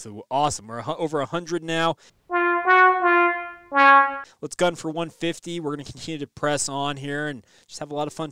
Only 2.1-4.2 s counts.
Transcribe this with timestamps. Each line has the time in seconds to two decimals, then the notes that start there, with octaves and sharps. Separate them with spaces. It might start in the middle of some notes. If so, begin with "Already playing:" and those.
2.31 F4
2.66 F#4
3.01 F4
3.73 C#4